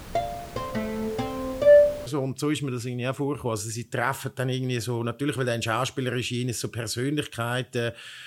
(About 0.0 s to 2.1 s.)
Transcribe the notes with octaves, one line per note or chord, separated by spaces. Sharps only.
F5
C4
A3
C4
D5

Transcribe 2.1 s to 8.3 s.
So, und so ist mir das irgendwie auch vorgekommen. Also sie treffen dann irgendwie so, natürlich, weil ein Schauspieler ist, so Persönlichkeiten,